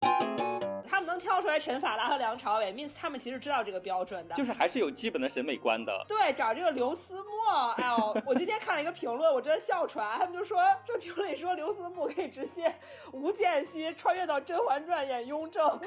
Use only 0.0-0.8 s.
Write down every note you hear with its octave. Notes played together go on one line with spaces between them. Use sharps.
F4 B4 G5 G#5
A3 C4 G#4
A#2 F#4 A4 G#5
G2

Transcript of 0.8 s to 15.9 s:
他们能挑出来陈法拉和梁朝伟，means 他们其实知道这个标准的。就是还是有基本的审美观的。对，找这个刘思慕，哎呦，我今天看了一个评论，我真的笑出来。他们就说，这评论里说刘思慕可以直接无间隙穿越到《甄嬛传》演雍正。